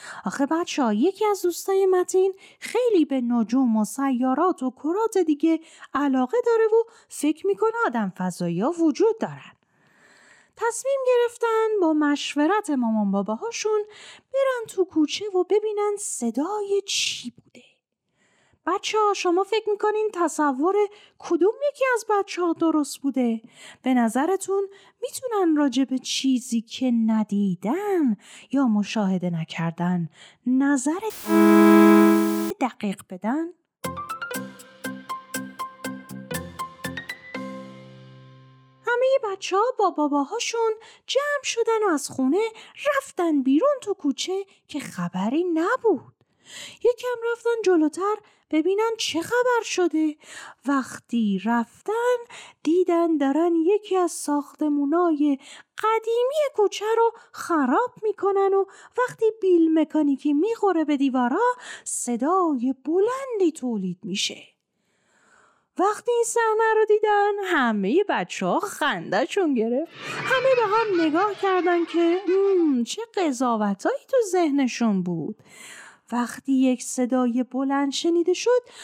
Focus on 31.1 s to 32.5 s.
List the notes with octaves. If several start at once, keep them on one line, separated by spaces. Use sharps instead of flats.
G#3 E4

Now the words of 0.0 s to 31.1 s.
آخه بچه ها یکی از دوستای متین خیلی به نجوم و سیارات و کرات دیگه علاقه داره و فکر می‌کنه آدم فضایی وجود دارن. تصمیم گرفتن با مشورت مامان باباهاشون برن تو کوچه و ببینن صدای چی بوده. بچه ها شما فکر می‌کنین تصور کدوم یکی از بچه ها درست بوده؟ به نظرتون می‌تونن راجع به چیزی که ندیدن یا مشاهده نکردن نظر